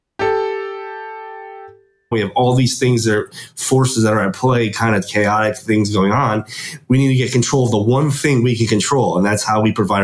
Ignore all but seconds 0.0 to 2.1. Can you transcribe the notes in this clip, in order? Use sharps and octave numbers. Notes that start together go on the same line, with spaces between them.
G4 A4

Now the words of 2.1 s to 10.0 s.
We have all these things that are forces that are at play, kind of chaotic things going on. We need to get control of the one thing we can control, and that's how we provide